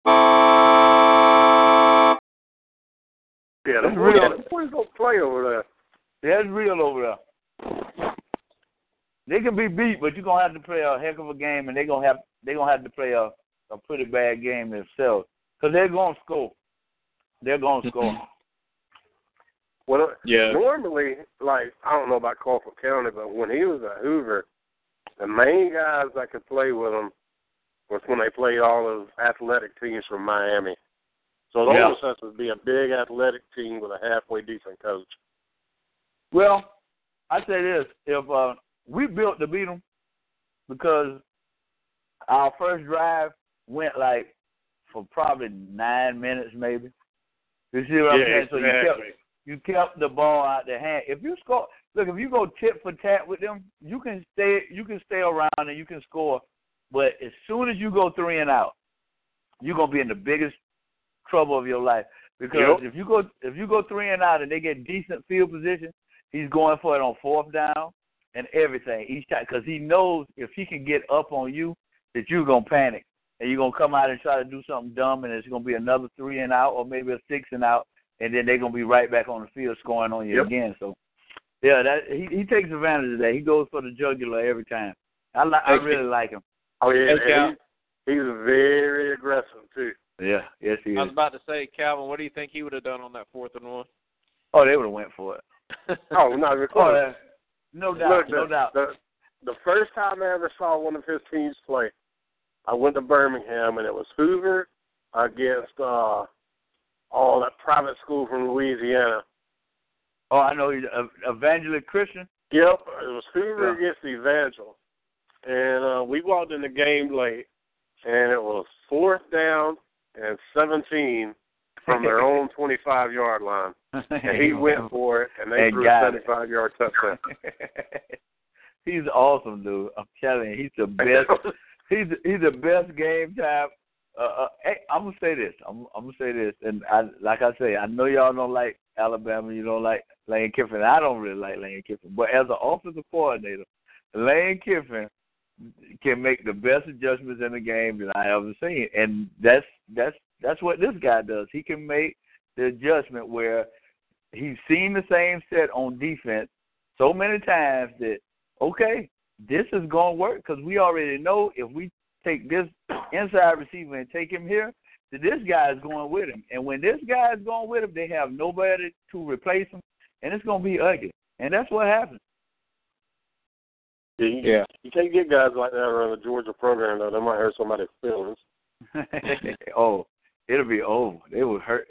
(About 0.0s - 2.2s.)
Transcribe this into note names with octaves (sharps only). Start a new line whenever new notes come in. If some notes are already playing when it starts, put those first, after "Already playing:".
C4 E4 A4 C#6 D6